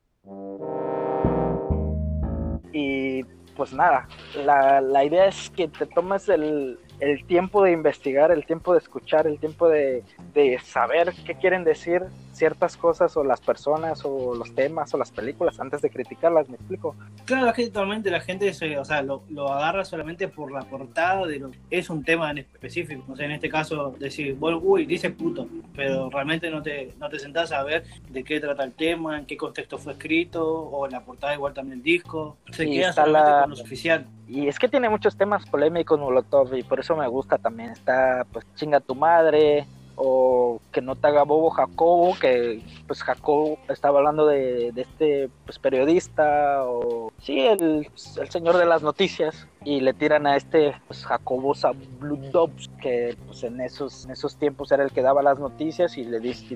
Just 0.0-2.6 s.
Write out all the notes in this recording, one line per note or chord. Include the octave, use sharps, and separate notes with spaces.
G2
G2 C3 D#3
B1 E3 B3
D#2 G#3
A1 D#2 A2